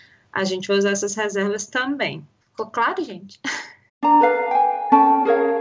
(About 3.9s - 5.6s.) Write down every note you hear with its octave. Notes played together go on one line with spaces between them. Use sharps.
D4 A#5
A4 B4 F5
G5 G#5
C#4 A4 G5 A5
G#4 A#4 C#5 F5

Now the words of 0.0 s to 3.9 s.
A gente vai usar essas reservas também. Ficou claro, gente?